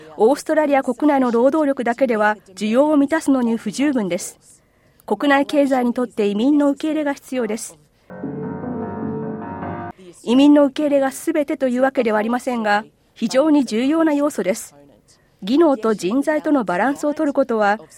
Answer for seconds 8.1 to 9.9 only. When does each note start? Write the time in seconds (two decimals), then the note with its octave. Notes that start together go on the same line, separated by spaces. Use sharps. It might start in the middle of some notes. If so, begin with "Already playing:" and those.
Already playing: F#1
8.23 D3 A3
8.36 A3
8.43 F#2 B3
8.63 G1 B3
8.74 A3
8.82 F#2 G3
8.97 A3
9.02 D3
9.22 G1
9.42 F#2
9.62 G1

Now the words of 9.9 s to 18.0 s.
移民の受け入れが全てというわけではありませんが非常に重要な要素です。技能と人材とのバランスを取ることは